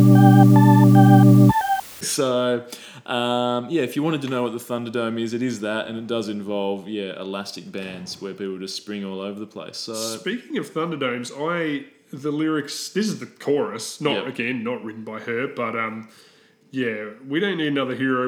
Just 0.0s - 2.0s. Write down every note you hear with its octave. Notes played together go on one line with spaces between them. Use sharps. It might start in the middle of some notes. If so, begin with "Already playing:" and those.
Already playing: B2 G3 D4
G5
A5
G5
A5
G5